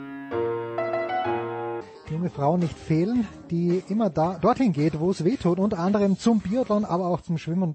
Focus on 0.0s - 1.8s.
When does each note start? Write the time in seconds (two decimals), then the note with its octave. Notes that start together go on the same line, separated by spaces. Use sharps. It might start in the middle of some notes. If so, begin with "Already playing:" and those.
Already playing: C#3
0.31 A#2 A#3
0.78 E5
0.93 E5
1.09 F#5
1.24 A#2 A#3 G#5